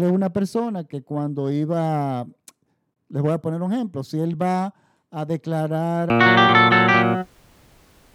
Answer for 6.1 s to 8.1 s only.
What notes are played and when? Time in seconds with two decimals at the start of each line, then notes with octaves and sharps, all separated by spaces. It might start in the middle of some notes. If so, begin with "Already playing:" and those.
Already playing: A#2
6.21 F#4
6.26 F#3
6.37 G4
6.49 A#2
6.55 A4
6.71 F#3 A4
6.89 G4
6.94 A#2